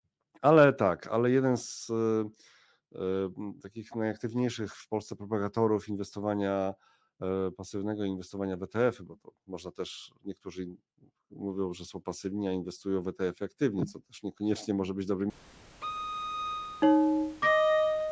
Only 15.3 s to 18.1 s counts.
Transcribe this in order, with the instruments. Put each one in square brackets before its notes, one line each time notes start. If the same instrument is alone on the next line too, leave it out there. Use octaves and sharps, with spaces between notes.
[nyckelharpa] D#6
[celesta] D#4 C#5
[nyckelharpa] D#5 [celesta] D6 A#6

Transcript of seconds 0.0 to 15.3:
Ale tak, ale jeden z y, y, takich najaktywniejszych w Polsce propagatorów inwestowania pasywnego inwestowania w ETF-y, bo to można też, niektórzy mówią, że są pasywni, a inwestują w ETF-y aktywnie, co też niekoniecznie może być dobrym